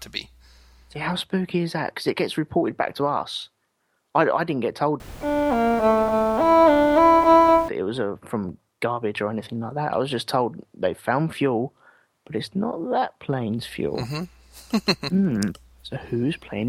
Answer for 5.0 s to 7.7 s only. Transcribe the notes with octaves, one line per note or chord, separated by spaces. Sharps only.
D4
A#3
A3
A3
E4
D4
E4
E4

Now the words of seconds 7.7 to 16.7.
that it was uh from garbage or anything like that. I was just told they found fuel, but it's not that plane's fuel. hmm. So whose plane